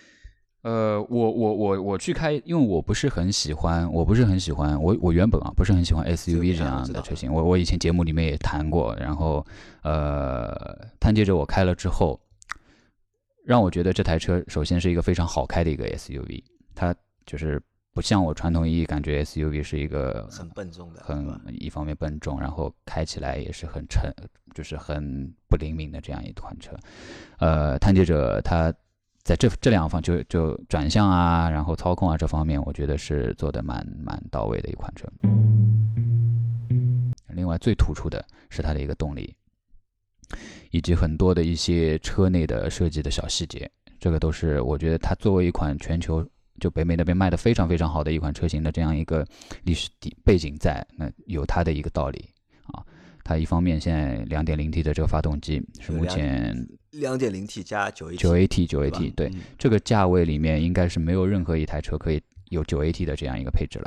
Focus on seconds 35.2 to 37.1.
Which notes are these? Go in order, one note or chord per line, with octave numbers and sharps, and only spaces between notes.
A2 G3
A#2
B2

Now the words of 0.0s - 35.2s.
呃，我我我我去开，因为我不是很喜欢，我不是很喜欢，我我原本啊不是很喜欢 SUV 这样的车型。我我以前节目里面也谈过，然后呃，探界者我开了之后，让我觉得这台车首先是一个非常好开的一个 SUV，它就是 不像我传统意义感觉 SUV 是一个很笨重的，很一方面笨重，然后开起来也是很沉，就是很不灵敏的这样一款车。呃，探界者它。在这这两方就就转向啊，然后操控啊这方面，我觉得是做的蛮蛮到位的一款车。